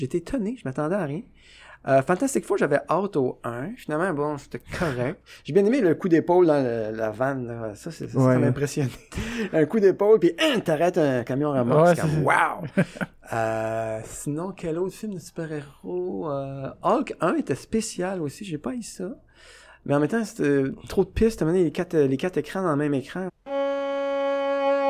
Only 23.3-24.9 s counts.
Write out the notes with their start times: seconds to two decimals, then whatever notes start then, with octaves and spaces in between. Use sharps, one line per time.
23.49 C#4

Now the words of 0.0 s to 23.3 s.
J'étais étonné, je m'attendais à rien. Euh, Fantastic Four, j'avais hâte au 1. Finalement, bon, c'était correct. J'ai bien aimé le coup d'épaule dans le- la vanne. là. Ça, c'est, Ouais. impressionné. un coup d'épaule, puis hein, t'arrêtes un camion remorque. Ouais, comme, wow! euh, sinon, quel autre film de super-héros? Euh, Hulk 1 était spécial aussi. J'ai pas eu ça. Mais en même temps, c'était trop de pistes. À un moment donné, les quatre, les quatre écrans dans le même écran.